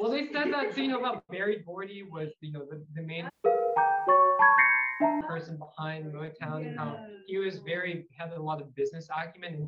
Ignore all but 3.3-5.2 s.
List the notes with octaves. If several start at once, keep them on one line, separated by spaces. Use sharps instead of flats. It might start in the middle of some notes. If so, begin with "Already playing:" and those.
G#4 A#4 B4 F5
G5 A#5 D6 G6
F#4 C#5 C#6 A6
A5 B5 C#6 G#6
C6 G6 A6 A#6 C7 C#7
D4 E5 A5 A#5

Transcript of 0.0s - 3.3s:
Well, they said that, you know, about Berry Gordy was, you know, the, the main